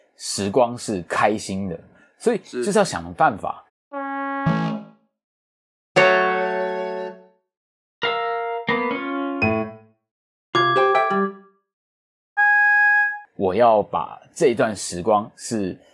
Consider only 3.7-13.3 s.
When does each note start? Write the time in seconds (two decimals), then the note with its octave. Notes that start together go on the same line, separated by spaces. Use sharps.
3.94 C#4
4.46 E3 A3
5.96 F#3 A3 C#5
8.03 A#4 F5 E6
8.69 A#3 B3
8.91 C#4 F4
9.42 A2 D#7
10.55 C3 F4 D6 G#6
10.76 G4 C5 G5
10.95 A4 E5 G5
11.10 G3
12.38 G#5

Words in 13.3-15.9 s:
我要把这一段时光是